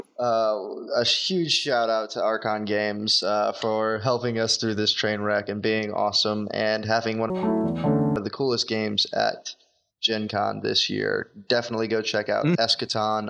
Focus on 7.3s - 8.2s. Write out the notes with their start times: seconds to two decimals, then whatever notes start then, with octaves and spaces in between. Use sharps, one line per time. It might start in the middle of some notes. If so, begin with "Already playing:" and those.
Already playing: F#3
7.43 A3 E4
7.63 E2
7.84 D3 A3 C#4